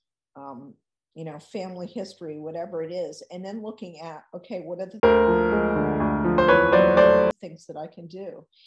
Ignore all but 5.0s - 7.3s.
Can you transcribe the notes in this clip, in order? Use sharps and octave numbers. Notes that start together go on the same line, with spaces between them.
D2 A#4 C5
F3
G#3
D3
D2
F3
C5
E2 B4 C#5
F#3 C5 D5
A3 C5 D5